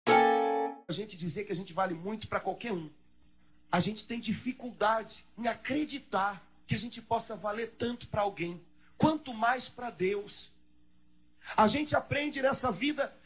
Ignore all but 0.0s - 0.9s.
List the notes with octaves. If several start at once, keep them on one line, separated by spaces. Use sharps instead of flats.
A#3 C#4 A4 D5 G5 G#5